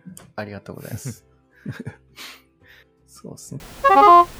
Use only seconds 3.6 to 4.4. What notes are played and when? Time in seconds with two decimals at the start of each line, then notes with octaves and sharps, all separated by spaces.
3.84 C#5
3.90 G4
3.96 C#4
4.01 G#4
4.07 F4